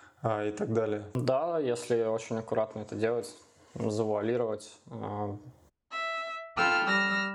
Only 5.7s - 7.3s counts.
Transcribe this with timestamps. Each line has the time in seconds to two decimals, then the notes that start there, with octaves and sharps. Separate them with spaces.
5.92 E5
6.57 F4 A4 G5 B5 E6 F6
6.87 G3 E6 F6 A#6